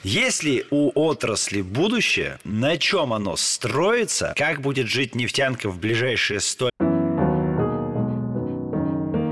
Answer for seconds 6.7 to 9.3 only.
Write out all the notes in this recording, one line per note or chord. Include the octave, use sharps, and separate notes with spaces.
F#2 E3 B3 E4
D#2 D#3 F#3 B3
B2 A#3 D#4 G#4
B1 B2 G#3
F#2 D#3 F#3 B3
F#1 F#2 D#3
D#3 A#3